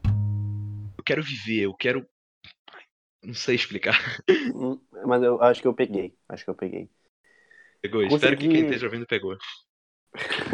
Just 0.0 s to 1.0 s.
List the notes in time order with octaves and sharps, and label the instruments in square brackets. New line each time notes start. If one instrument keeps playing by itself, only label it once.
[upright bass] G#2 D#4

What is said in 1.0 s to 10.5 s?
Eu quero viver, eu quero. Não sei explicar. Hum, Mas eu acho que eu peguei. Acho que eu peguei. Pegou? Espero que quem Consegui. esteja ouvindo pegou.